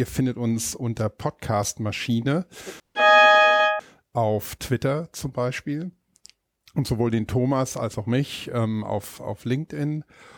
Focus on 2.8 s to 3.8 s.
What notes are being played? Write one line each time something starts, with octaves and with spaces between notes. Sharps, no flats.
D#5 G#5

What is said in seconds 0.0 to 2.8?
findet uns unter Podcast Maschine